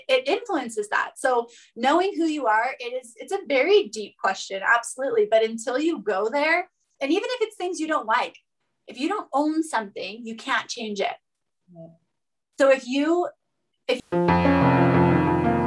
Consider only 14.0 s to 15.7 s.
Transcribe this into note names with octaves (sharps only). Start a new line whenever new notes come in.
F3
F2
C#4
F1
F3
F2
D#3
F2
A#3